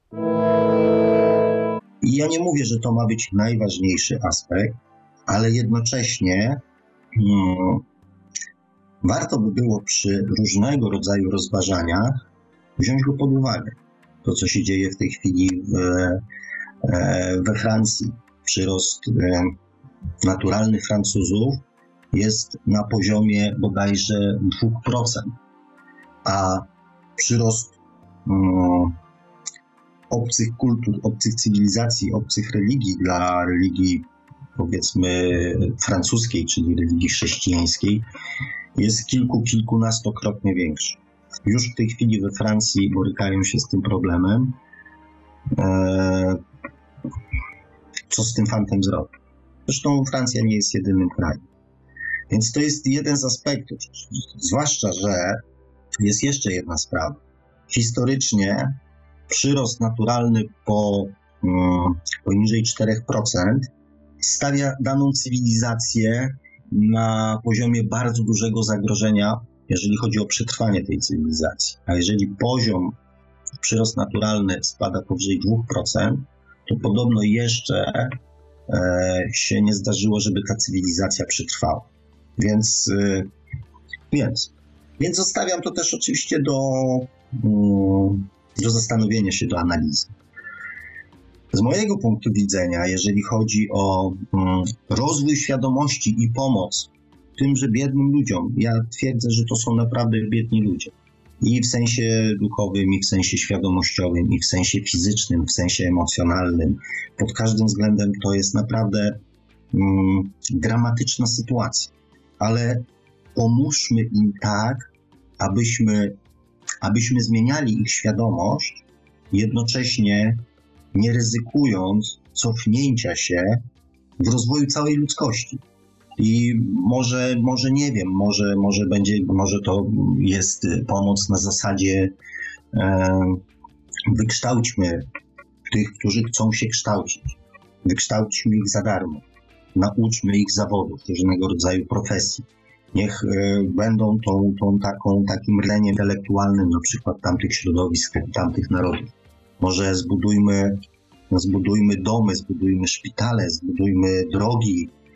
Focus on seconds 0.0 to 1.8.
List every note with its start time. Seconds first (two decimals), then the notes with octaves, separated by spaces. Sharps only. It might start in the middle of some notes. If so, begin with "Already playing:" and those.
0.13 A2 D#3 E3 A3 E4